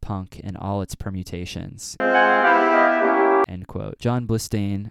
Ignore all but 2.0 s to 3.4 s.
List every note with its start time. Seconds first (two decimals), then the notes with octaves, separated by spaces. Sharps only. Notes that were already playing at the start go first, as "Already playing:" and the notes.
Already playing: G#3 C4 F4
2.14 F#5 G#5
2.43 B3 E4 G4 F5 G5
2.72 D#5 F5
3.01 A#3 C#4 E4 G4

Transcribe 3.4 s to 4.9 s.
End quote. John Blistane